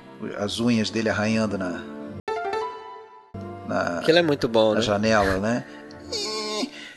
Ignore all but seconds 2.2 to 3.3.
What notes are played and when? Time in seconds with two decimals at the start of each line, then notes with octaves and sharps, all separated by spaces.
2.28 A4
2.36 F5
2.44 G4
2.53 A4
2.61 B5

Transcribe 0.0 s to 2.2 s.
as unhas dele arranhando na,